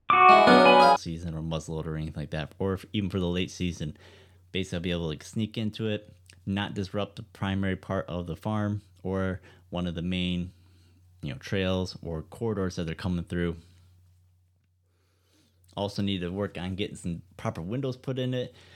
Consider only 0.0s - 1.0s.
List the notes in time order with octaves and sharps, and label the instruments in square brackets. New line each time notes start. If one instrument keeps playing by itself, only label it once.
[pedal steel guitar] F#4 D6
[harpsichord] G#3 E4
[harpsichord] F#3 D4 A#4 [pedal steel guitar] B3
[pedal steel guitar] G#5 B5
[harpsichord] G#4 F5 G5